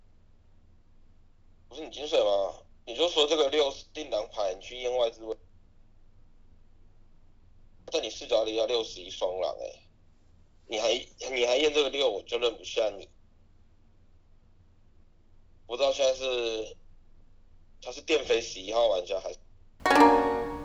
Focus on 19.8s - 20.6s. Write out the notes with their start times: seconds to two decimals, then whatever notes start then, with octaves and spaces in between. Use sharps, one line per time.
19.86 F#4
19.90 C#4
19.95 D4
20.00 A#3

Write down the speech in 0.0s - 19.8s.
不是你金水吗？你就说这个六是定狼牌，你去验外置位，在你视角里要六十一双狼哎、你还你还验这个六，我就认不下你。不知道现在是他是电飞十一号玩家还是